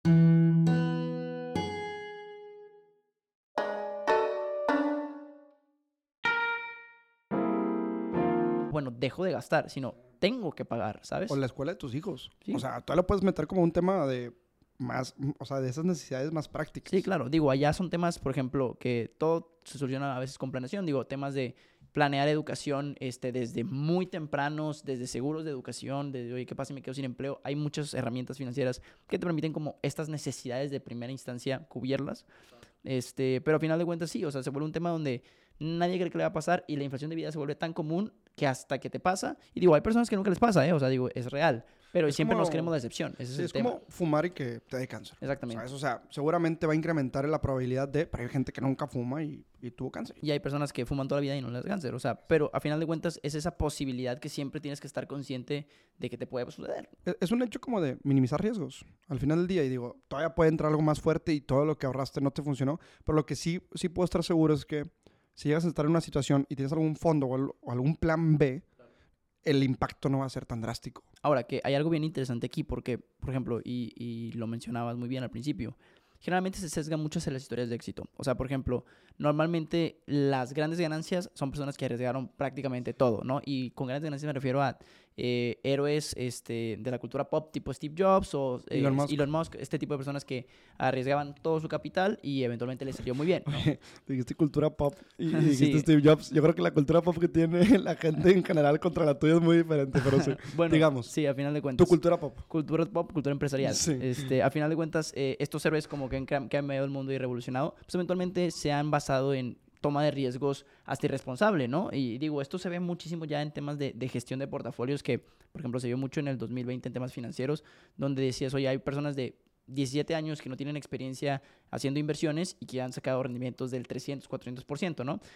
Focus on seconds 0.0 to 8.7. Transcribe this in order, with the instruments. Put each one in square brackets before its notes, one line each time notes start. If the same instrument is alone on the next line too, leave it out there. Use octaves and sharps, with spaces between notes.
[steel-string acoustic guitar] E3
B3
G#4
[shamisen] G#3 [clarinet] D5
[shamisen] F#4 A4 D#5
C#4 D4
[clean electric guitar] A#4
[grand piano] G3 A#3 C4 E4 G#4
D#3 F3 A#3 C4 F4